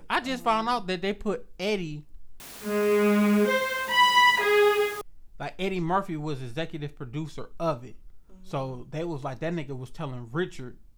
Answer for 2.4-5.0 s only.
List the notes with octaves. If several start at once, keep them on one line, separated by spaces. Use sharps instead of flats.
G#3
C5
B5
G#4